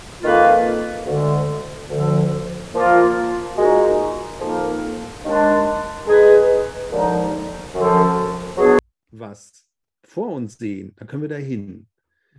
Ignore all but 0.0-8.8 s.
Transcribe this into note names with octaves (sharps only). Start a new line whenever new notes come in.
F2 D#3 A#3 F4 B4
D2 D3 G#3
D2 D3 F3
A#2 F3 A#3 F4 A#4
A#2 G#3 D#4 F#4
F2 F3 A#3 D#4 A#4
D#2 D#3 G#3 D4
G#3 D#4 G#4 B4
D#2 D3 F3 G#3 D#4
F#2 D3 F3
B2 F#3 B3 D4 G#4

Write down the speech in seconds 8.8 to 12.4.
was vor uns sehen, dann können wir dahin.